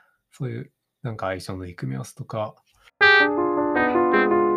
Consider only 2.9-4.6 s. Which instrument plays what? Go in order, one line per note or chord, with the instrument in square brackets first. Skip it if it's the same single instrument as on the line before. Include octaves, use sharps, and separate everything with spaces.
[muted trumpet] G4 [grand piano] G#4
[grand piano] D4
F4
D4
[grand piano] B3 [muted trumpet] D#4
[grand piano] F4
[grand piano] G#3 [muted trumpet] C4
[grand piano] F4